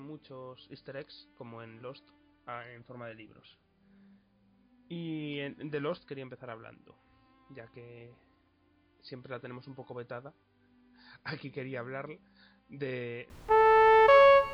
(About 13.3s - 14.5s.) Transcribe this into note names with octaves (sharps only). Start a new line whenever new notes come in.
A4
C#5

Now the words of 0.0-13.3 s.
muchos easter eggs como en Lost en forma de libros. Y en, de Lost quería empezar hablando, ya que siempre la tenemos un poco vetada. Aquí quería hablar de,